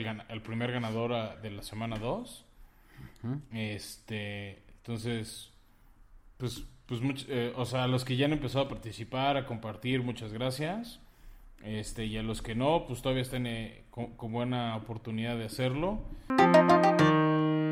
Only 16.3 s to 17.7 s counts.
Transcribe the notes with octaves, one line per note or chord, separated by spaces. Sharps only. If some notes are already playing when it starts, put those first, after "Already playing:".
Already playing: C4
F3 G4
D#4
D#4 F4
G4
D#3 D5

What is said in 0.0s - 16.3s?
el, gana- el primer ganador a- de la semana 2. Este, entonces, pues, pues much- eh, o sea, a los que ya han empezado a participar, a compartir, muchas gracias. Este, y a los que no, pues todavía están eh, con, con buena oportunidad de hacerlo.